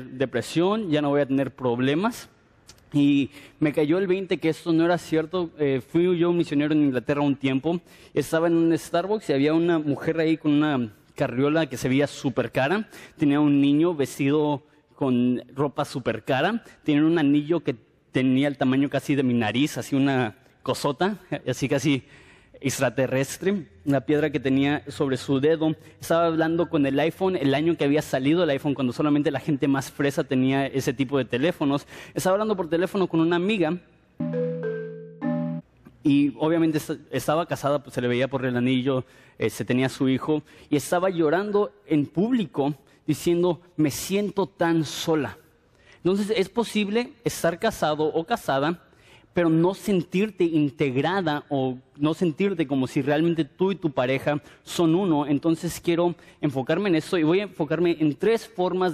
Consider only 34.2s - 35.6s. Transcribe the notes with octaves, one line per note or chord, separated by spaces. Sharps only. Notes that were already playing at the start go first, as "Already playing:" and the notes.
Already playing: E3 B3 D4
B4
A4
E3 B3 D4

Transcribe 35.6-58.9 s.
y obviamente estaba casada, pues se le veía por el anillo, se tenía su hijo y estaba llorando en público diciendo, me siento tan sola. Entonces es posible estar casado o casada pero no sentirte integrada o no sentirte como si realmente tú y tu pareja son uno. Entonces quiero enfocarme en esto y voy a enfocarme en tres formas